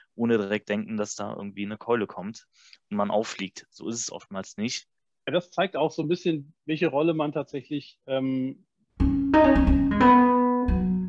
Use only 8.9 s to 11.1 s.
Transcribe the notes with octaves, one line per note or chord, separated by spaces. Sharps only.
C#4
D#4
C#4
C#4
C#4
G#3
B3
F#3